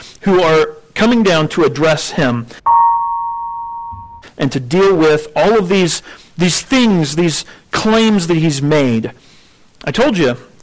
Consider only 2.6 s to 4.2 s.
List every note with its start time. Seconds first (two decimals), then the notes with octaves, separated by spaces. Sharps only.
2.66 A#5 C#6